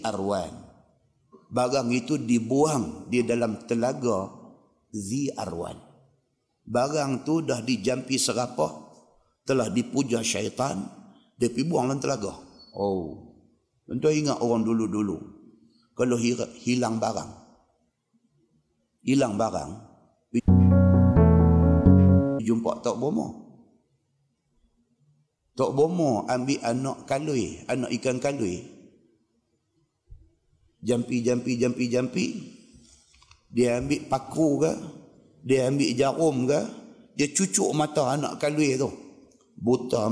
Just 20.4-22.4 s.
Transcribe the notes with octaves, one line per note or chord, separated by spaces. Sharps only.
F#2 B2
C#4
B2
E2 A3
B2
C#4
F#2 C#3
C#4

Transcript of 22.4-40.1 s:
jumpa tak bomoh Tok Bomo ambil anak kalui, anak ikan kalui. Jampi, jampi, jampi, jampi. Dia ambil paku ke? Dia ambil jarum ke? Dia cucuk mata anak kalui tu. Buta